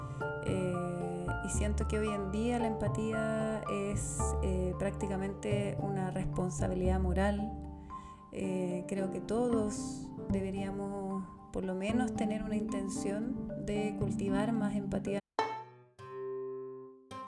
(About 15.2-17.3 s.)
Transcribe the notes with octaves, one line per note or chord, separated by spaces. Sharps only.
B2 A4
C3
C4